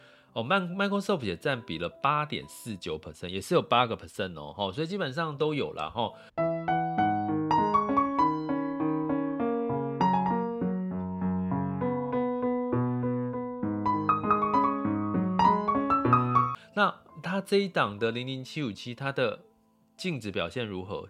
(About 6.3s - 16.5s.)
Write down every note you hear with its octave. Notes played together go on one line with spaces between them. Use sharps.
E3 E5
E3 F#5
G#2 F#5
D#3
A#5
G#3
C#6
C#4
C#6
D#3 B5
C#4
D#3
C#4
A#3
C#3
F#3 A#5
G#5
A#3 A#5
F#3
F#2
F#2
C#3
B3
B3
B3
B2
B3
B3
G#2
B5
D#3
D#6
G#3
D#6
C#6
C#4 B5
C#6
G#2
F#3
A#5
G#3 B5
C#6
C#4
E6
B2
D#6
C#6